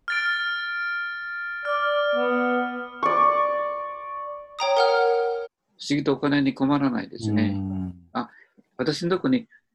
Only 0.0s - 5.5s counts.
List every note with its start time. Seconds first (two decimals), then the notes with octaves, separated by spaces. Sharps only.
0.08 F6 A6 D7
1.65 D5 F6
2.15 B3
3.03 D5 C#6
4.59 C#5 G5 A#5 D#6
4.77 A#4 F#5 F6